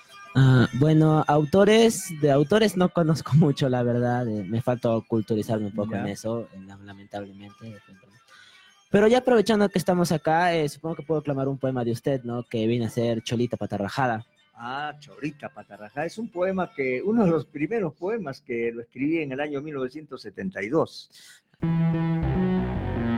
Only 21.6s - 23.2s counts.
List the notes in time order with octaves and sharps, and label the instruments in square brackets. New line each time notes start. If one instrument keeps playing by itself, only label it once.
[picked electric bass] E3
E3
C2
F#3
B1
F#1
A#2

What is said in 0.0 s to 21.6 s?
Ah, bueno, autores, de autores no conozco mucho, la verdad. eh, me falta culturizarme un poco en eso, eh, lamentablemente. Pero ya aprovechando que estamos acá, eh, supongo que puedo clamar un poema de usted, ¿no? Que viene a ser Cholita Patarrajada. Ah, Chorita Patarrajá. Es un poema que, uno de los primeros poemas que lo escribí en el año 1972.